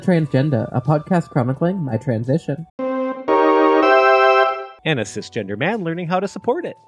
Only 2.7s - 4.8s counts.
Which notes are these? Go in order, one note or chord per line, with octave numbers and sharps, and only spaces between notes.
C4
D#4 G4 A#4 C#5
G4 C5 E5 G5 E6